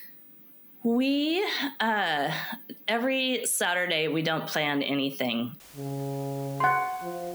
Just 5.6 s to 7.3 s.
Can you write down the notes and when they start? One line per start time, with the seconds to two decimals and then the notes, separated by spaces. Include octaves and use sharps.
5.76 C#3
6.60 F#5 C6
7.02 F3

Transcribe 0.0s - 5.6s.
We uh, every Saturday we don't plan anything.